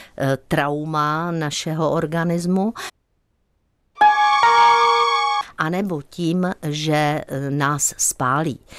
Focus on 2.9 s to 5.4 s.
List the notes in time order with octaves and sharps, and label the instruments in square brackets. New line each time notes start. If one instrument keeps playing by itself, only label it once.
[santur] G#5 [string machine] C#6 [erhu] D6
[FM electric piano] A#4